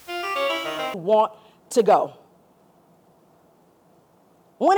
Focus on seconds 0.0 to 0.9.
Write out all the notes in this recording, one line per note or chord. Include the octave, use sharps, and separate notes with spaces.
F4
G4
C#4
E4
D#3
C4